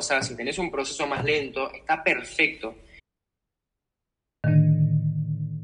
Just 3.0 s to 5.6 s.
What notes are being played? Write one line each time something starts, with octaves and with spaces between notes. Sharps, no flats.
A2 D3 D#3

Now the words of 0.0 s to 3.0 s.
O sea, si tenés un proceso más lento, está perfecto.